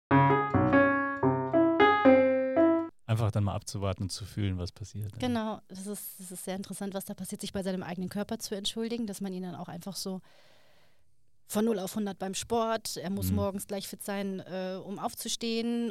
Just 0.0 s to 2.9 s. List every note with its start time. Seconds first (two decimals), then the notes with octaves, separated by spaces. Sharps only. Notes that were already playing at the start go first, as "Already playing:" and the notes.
0.11 C#3
0.30 G#4
0.54 B1
0.73 C#4
1.23 C3
1.53 E4
1.80 G#4
2.05 C4
2.56 E4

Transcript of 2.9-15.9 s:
Einfach dann mal abzuwarten und zu fühlen, was passiert. Genau, das ist, das ist sehr interessant, was da passiert, sich bei seinem eigenen Körper zu entschuldigen, dass man ihn dann auch einfach so von 0 auf 100 beim Sport. Er muss Mhm. morgens gleich fit sein, äh, um aufzustehen.